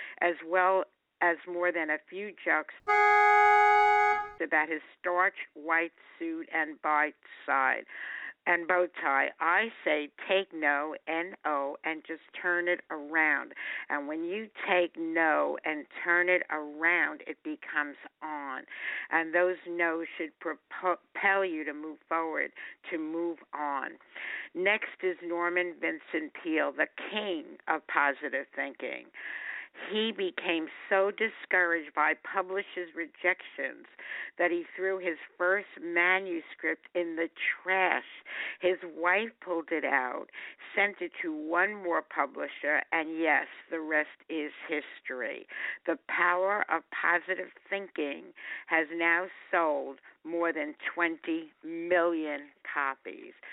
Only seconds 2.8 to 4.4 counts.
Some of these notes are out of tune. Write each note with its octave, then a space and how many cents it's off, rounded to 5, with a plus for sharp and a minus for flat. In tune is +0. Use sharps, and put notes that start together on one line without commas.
G#4 +0 F#5 +0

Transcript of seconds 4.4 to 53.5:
about his starch white suit and bite side and bow tie. I say take no, N O, and just turn it around. And when you take no and turn it around, it becomes on. And those no's should propel you to move forward, to move on. Next is Norman Vincent Peale, the king of positive thinking he became so discouraged by publishers' rejections that he threw his first manuscript in the trash. His wife pulled it out, sent it to one more publisher, and yes, the rest is history. The power of positive thinking has now sold more than 20 million copies.